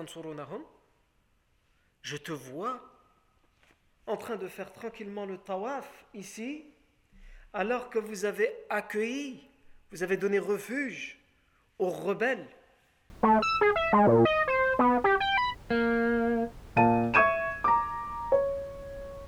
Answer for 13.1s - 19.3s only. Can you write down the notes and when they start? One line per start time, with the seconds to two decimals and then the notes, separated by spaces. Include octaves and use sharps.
13.23 A3
13.42 E6
13.61 G#4
13.76 E5
13.93 G#3
14.07 A#2
14.25 D#5
14.48 C5
14.79 B3
15.04 G4
15.20 G5
15.37 B5
15.70 A#3
16.76 A#2 F5 A5 D#7
17.14 E5 C#6 G#6 D#7 E7
17.64 A#5 D6
18.32 C#5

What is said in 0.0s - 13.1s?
je te vois en train de faire tranquillement le tawaf ici, alors que vous avez accueilli, vous avez donné refuge aux rebelles.